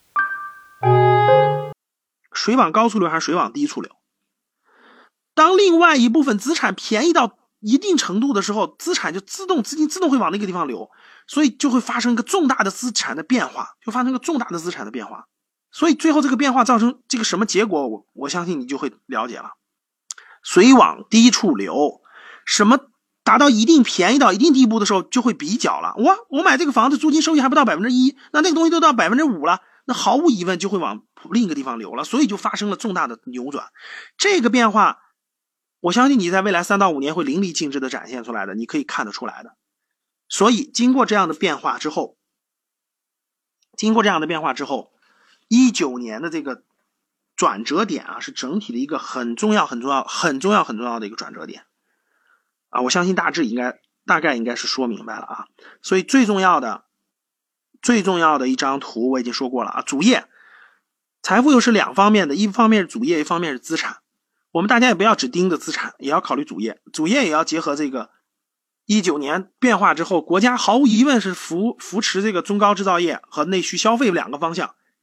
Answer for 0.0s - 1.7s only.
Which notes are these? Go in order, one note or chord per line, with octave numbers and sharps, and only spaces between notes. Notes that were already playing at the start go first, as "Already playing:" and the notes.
D6 G6
B2 G#4 G5
D3 C5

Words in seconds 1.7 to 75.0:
水往高处流还是水往低处流？当另外一部分资产便宜到一定程度的时候，资产就自动资金自动会往那个地方流，所以就会发生一个重大的资产的变化，就发生个重大的资产的变化。所以最后这个变化造成这个什么结果？我我相信你就会了解了。水往低处流，什么达到一定便宜到一定地步的时候，就会比较了。我我买这个房子租金收益还不到百分之一，那那个东西都到百分之五了，那毫无疑问就会往另一个地方流了，所以就发生了重大的扭转。这个变化，我相信你在未来三到五年会淋漓尽致的展现出来的，你可以看得出来的。所以经过这样的变化之后，经过这样的变化之后，一九年的这个。转折点啊，是整体的一个很重要、很重要、很重要、很重要的一个转折点啊！我相信大致应该大概应该是说明白了啊。所以最重要的、最重要的一张图我已经说过了啊。主业财富又是两方面的，一方面是主业，一方面是资产。我们大家也不要只盯着资产，也要考虑主业，主业也要结合这个一九年变化之后，国家毫无疑问是扶扶持这个中高制造业和内需消费两个方向。